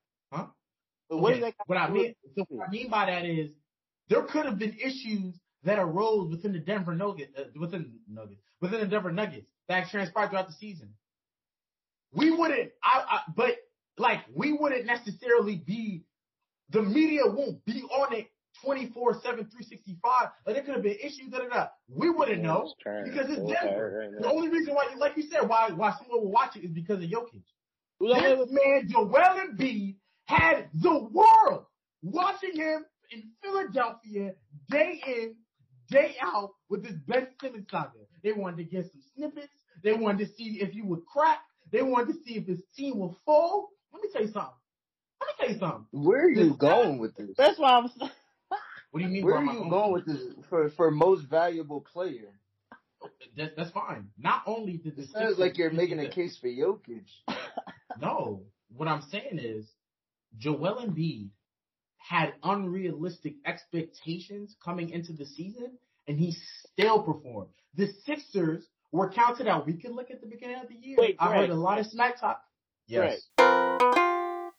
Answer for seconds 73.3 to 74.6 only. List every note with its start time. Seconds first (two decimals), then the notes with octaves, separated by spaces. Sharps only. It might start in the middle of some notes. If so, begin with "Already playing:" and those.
73.38 F3 C4 A#4 B4
73.80 B3
73.92 F4 G4